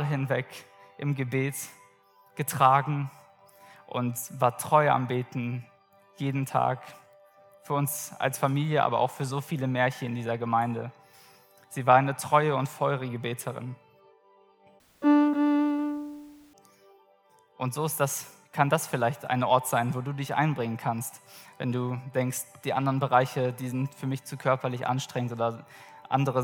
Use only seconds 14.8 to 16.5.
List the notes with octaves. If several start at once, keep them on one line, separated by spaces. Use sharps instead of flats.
D4
D4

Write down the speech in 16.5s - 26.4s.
Und so ist das, kann das vielleicht ein Ort sein, wo du dich einbringen kannst, wenn du denkst, die anderen Bereiche, die sind für mich zu körperlich anstrengend oder andere